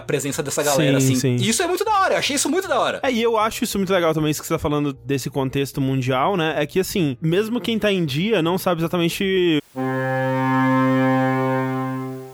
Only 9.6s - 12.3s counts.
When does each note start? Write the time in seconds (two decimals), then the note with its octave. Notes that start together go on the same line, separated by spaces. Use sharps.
9.76 C3 C4